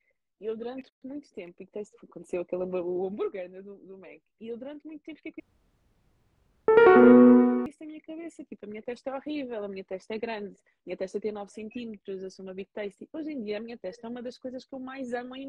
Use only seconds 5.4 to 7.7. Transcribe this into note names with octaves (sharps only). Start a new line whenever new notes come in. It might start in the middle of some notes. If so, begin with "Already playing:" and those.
A4
A#4
F#4
B3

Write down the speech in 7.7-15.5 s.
isso na minha cabeça, tipo, a minha testa é horrível, a minha testa é grande, a minha testa tem 9 centímetros, eu sou uma big tasty. Hoje em dia a minha testa é uma das coisas que eu mais amo em